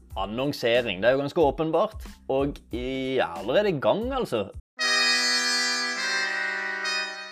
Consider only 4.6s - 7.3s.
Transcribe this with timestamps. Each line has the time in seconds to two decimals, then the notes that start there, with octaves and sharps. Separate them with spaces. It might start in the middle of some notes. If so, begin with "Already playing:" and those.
4.80 B3 E4 G4 D#5
5.96 G3 D#4 F#4 C5
6.84 D#5